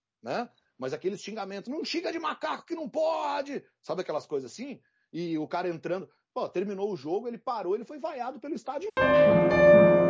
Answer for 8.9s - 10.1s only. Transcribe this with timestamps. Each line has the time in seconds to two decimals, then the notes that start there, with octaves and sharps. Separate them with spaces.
8.97 C5
9.01 G#1 D5
9.26 G#2 F3
9.50 G#1 D5
9.74 G#2 F3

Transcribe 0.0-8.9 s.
né? Mas aquele xingamento, não xinga de macaco que não pode, sabe aquelas coisas assim? E o cara entrando, pô, terminou o jogo, ele parou, ele foi vaiado pelo estádio